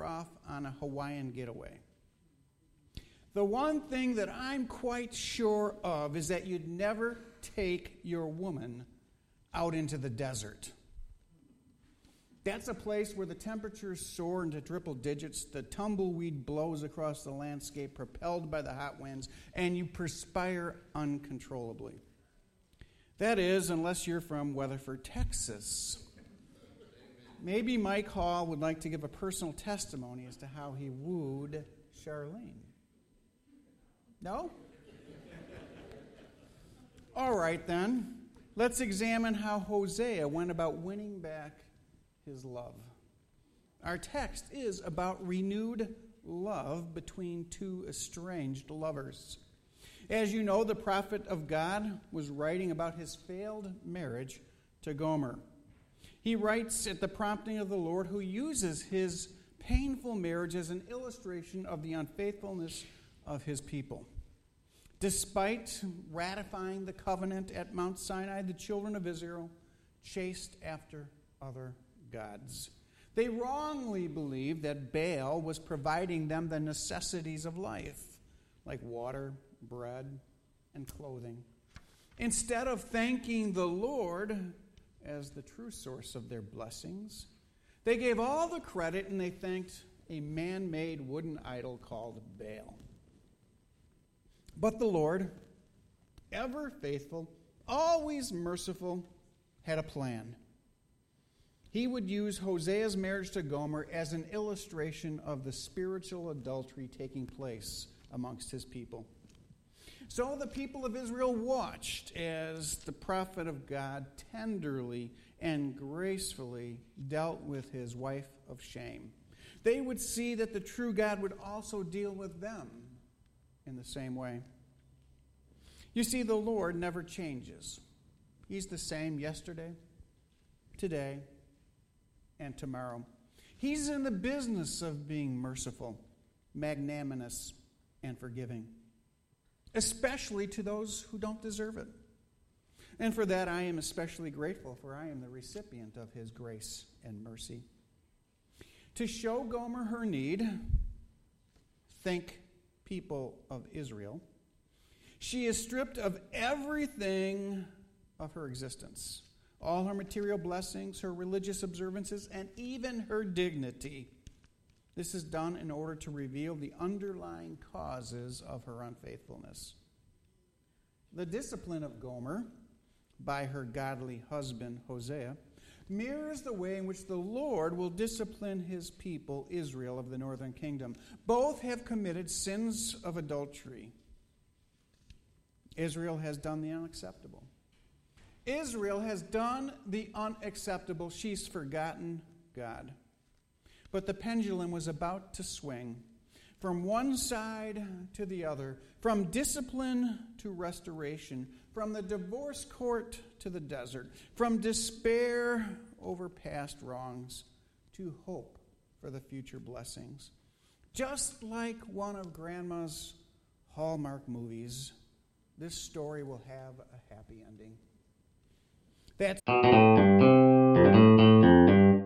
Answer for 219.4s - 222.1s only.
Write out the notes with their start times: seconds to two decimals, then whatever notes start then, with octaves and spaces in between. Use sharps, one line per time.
219.48 B2
219.64 B2
219.73 A2
219.97 G2
220.21 C3
220.76 F2
220.85 G2
220.94 A2
221.19 A2
221.43 F2
221.68 G2